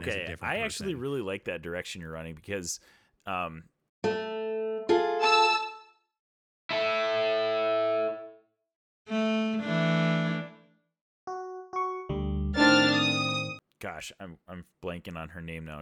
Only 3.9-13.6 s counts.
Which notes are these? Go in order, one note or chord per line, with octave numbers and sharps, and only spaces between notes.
A3
F4 G#4 A4
A5 E6
E4 A4
A3
E3 A3 D4
F#4
F#4 C#6
D2 D3 G3
A2 D#3 C4 D4 F6 A6
D#6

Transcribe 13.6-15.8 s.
gosh, I'm I'm blanking on her name now.